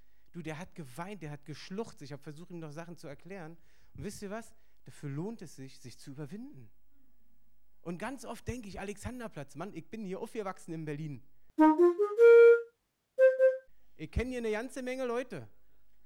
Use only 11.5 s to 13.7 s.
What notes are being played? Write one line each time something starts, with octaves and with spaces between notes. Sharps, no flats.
D#4
F4
G#4
A#4
C5
C5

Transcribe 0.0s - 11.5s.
Du, der hat geweint, der hat geschluchzt. Ich habe versucht, ihm noch Sachen zu erklären. Und wisst ihr was? Dafür lohnt es sich, sich zu überwinden. Und ganz oft denke ich, Alexanderplatz, Mann, ich bin hier aufgewachsen in Berlin.